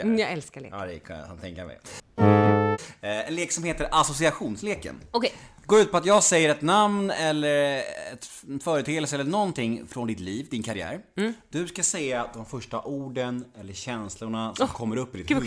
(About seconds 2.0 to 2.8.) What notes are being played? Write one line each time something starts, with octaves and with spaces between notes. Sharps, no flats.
G#2 A4